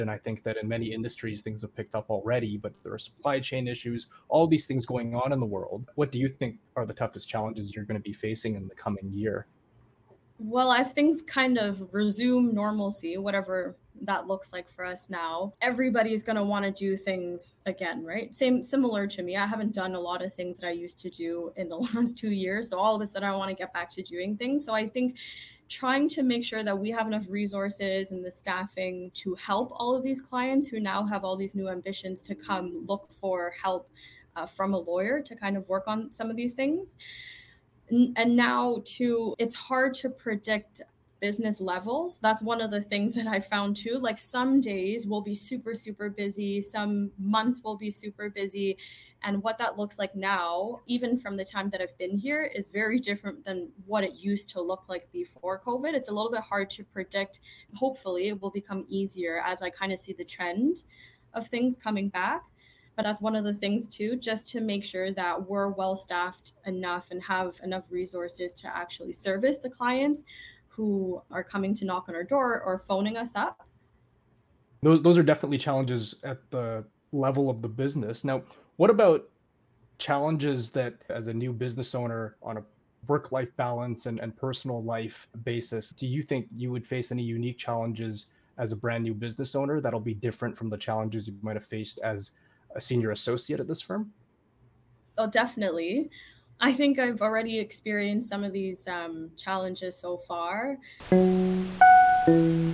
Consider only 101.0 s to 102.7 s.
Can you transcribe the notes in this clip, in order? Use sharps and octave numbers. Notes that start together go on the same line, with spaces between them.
F#3
F#5
E3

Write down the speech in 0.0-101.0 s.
And I think that in many industries, things have picked up already, but there are supply chain issues, all these things going on in the world. What do you think are the toughest challenges you're going to be facing in the coming year? Well, as things kind of resume normalcy, whatever that looks like for us now, everybody's going to want to do things again, right? Same, similar to me. I haven't done a lot of things that I used to do in the last two years. So all of a sudden, I want to get back to doing things. So I think trying to make sure that we have enough resources and the staffing to help all of these clients who now have all these new ambitions to come look for help uh, from a lawyer to kind of work on some of these things and now too it's hard to predict business levels. That's one of the things that i found too. Like some days will be super super busy. Some months will be super busy. And what that looks like now even from the time that i've been here is very different than what it used to look like before covid. It's a little bit hard to predict. Hopefully it will become easier as i kind of see the trend of things coming back. But that's one of the things too just to make sure that we're well staffed enough and have enough resources to actually service the clients who are coming to knock on our door or phoning us up those, those are definitely challenges at the level of the business now what about challenges that as a new business owner on a work life balance and, and personal life basis do you think you would face any unique challenges as a brand new business owner that'll be different from the challenges you might have faced as a senior associate at this firm? Oh, definitely. I think I've already experienced some of these um, challenges so far.